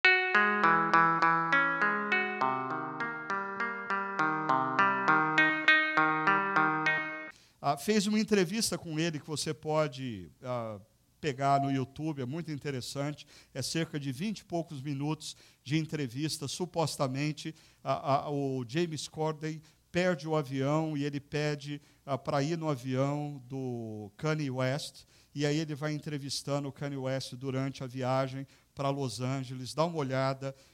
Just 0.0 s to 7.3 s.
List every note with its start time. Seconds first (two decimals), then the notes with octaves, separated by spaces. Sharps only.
0.05 F#4
0.35 G#3
0.64 E3
0.94 E3
1.22 E3
1.53 C#4
1.82 G#3
2.12 F#4
2.41 C3
2.70 D#3
3.00 A#3
3.30 G3
3.60 A#3
3.90 G3
4.19 D#3
4.49 C3
4.79 G3
5.08 D#3
5.38 D#4
5.68 D#4
5.97 D#3
6.27 G3
6.56 D#3
6.86 D#4